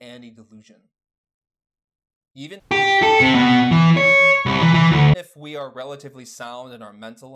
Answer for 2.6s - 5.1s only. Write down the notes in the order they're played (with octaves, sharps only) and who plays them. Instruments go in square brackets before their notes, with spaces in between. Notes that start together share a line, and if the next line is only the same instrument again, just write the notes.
[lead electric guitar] G4
A4
C3
B2
E3
C#5
C2
E3
E3
D2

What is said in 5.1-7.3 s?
if we are relatively sound in our mental